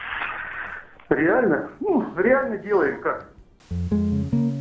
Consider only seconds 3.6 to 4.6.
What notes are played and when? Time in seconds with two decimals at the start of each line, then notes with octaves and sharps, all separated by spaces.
3.71 F2
3.91 F2 G#3
4.12 C#3
4.32 C#3 A#3